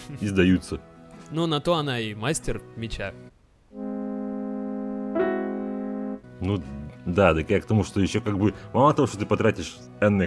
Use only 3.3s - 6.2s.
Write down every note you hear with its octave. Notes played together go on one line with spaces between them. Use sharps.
G#3 C4
E4 F#4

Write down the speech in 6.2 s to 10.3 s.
Ну, да, так я к тому, что еще как бы, мало того, что ты потратишь энное